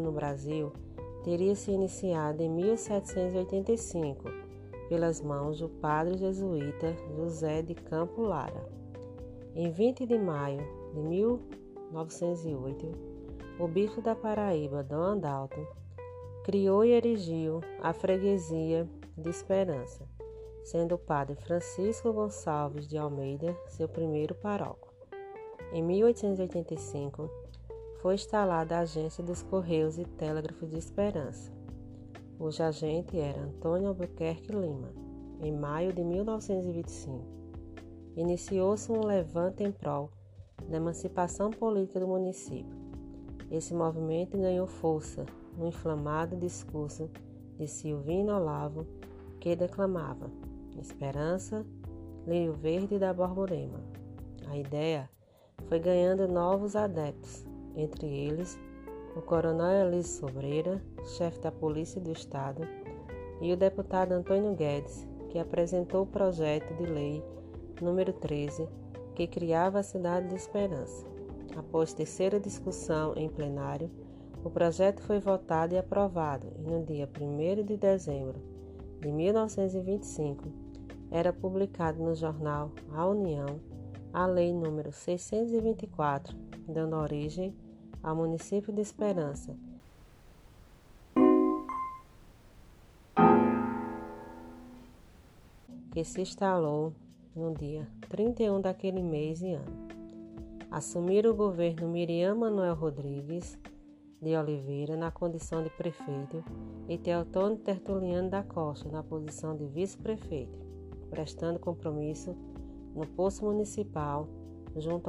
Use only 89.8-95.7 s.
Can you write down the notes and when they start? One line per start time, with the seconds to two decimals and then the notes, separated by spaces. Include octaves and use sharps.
91.16 C4 D#4 F#4 C6
91.69 C6
93.17 E2 A2 F3 G#4 G5 D#6